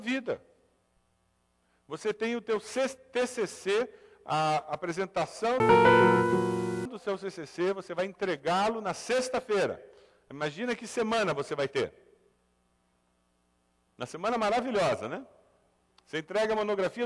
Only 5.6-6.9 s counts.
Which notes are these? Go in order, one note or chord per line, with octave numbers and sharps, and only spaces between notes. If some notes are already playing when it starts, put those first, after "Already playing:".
Already playing: A#2 A4
F#3 A#4
A#2 B4
F#3
A#2
F#3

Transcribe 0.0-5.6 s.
vida. Você tem o teu TCC, a apresentação